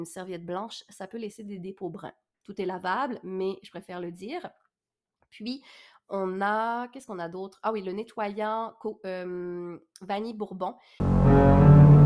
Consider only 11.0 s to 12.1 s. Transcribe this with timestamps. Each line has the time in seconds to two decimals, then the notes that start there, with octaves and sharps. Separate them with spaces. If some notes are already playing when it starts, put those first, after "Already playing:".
Already playing: F#1 F#2
11.27 C#3
11.59 D3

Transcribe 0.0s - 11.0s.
une serviette blanche, ça peut laisser des dépôts bruns. Tout est lavable, mais je préfère le dire. Puis, on a, qu'est-ce qu'on a d'autre? Ah oui, le nettoyant euh, vanille bourbon,